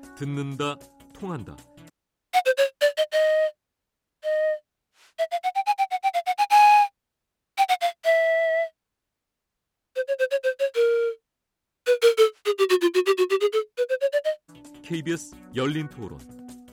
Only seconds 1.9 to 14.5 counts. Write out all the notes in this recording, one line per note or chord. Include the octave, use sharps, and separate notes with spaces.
F#5
C5
C#5
D5
D#5
D#5
D#5
E5
F5
F#5
G5
G#5
G5
F#5
G5
F5
F#5
G#5
G#5
G5
F#5
F5
E5
C5
C#5
C5
C#5
C5
C#5
A#4
B4
A#4
A4
G#4
G4
F#4
F4
F#4
G4
F#4
G4
G#4
A4
B4
C5
C#5
D5
D#5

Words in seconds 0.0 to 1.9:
듣는다, 통한다.